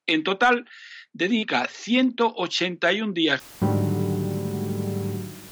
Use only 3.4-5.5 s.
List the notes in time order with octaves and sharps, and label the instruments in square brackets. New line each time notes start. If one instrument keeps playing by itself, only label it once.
[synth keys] G#2 D3 D#3 F#3 G3 A3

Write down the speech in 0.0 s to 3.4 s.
En total, dedica 181 días